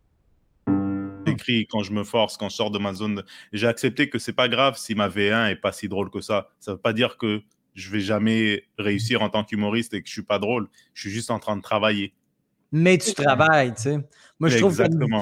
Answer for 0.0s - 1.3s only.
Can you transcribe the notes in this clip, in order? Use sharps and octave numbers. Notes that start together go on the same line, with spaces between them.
G2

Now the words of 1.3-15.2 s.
j'écris, quand je me force, quand je sors de ma zone. J'ai accepté que c'est pas grave si ma V1 est pas si drôle que ça. Ça veut pas dire que je vais jamais réussir en tant qu'humoriste et que je suis pas drôle. Je suis juste en train de travailler. Mais tu travailles, tu sais. Moi, je trouve qu'il y a une Exactement.